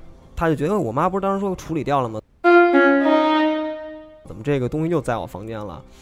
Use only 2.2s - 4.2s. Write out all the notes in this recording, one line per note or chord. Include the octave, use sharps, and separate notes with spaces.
F4
C#4
D#4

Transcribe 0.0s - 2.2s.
他就觉得我妈不是当时说处理掉了吗？